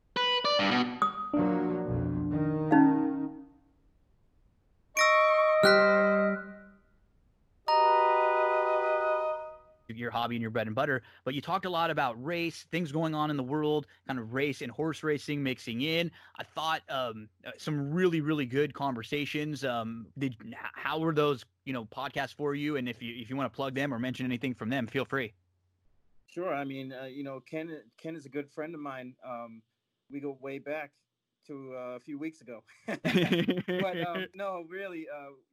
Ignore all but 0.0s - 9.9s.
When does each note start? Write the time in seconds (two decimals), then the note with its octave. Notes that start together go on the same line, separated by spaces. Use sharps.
0.17 B4
0.45 D5
0.59 G2
0.71 B2
1.02 D#6
1.33 F3 F#3 A#3 D4
1.84 B1 F2
2.32 D#3
2.71 C#4 D#4 F5
4.97 D#5 C#6 E6 A#6 D7
5.63 G3 G4 C5 F6 F#6 B6
7.68 F#4 G4 B4 D#5 A#5